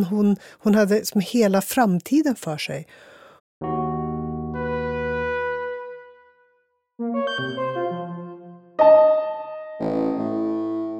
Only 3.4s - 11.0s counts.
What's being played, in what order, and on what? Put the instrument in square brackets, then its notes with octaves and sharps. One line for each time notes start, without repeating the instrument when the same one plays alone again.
[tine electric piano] D#2 F#4
[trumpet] B4
[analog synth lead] A#3
C#5
G6
C3
C5
F4
F3
[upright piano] D#5 A5
[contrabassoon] A1
A2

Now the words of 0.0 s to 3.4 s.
Hon, hon hade liksom hela framtiden för sig.